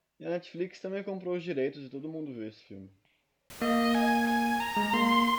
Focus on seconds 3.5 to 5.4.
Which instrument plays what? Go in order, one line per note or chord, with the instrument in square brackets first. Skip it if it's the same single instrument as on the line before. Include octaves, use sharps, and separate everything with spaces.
[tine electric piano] A#3 [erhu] D#5
[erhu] G#5
G#5
A#5
[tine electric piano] G#3
[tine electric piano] A#3 [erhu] C6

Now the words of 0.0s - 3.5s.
E a Netflix também comprou os direitos de todo mundo ver esse filme.